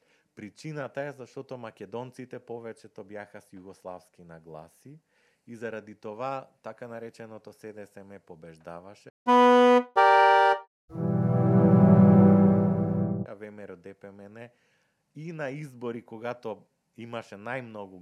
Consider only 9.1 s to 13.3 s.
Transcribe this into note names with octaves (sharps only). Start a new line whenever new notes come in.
B3 B4
G4 A#4 D5
G#2 B2 E3 F#3 G3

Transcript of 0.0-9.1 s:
Причината е зашто македонците повечето бяха с југославски нагласи и заради това така нареченото СДСМ побеждаваше,